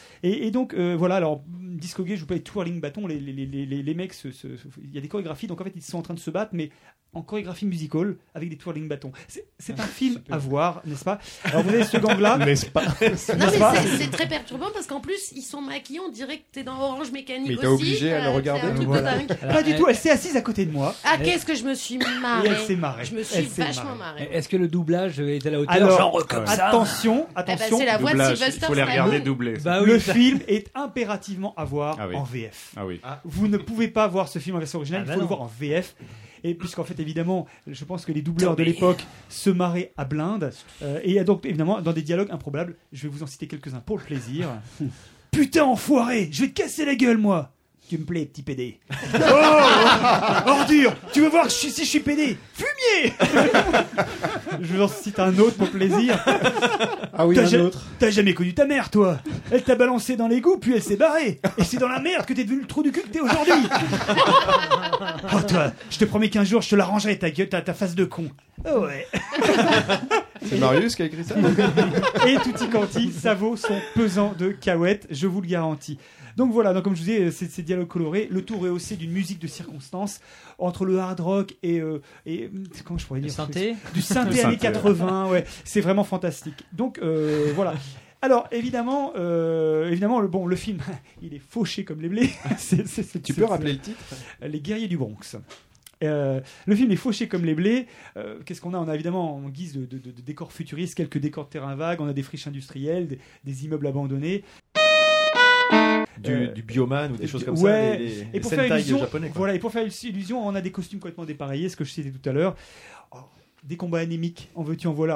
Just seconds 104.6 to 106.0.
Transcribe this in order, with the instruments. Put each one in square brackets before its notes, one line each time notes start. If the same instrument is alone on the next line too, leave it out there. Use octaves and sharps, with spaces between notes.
[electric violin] D#5
B4
A3 D#4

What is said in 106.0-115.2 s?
Du, Euh, du bioman ou des choses comme ouais, ça. Les, les, et les pour faire illusion, japonais. Voilà, et pour faire illusion, on a des costumes complètement dépareillés, ce que je citais tout à l'heure. Oh, des combats anémiques, en veux-tu, en voilà.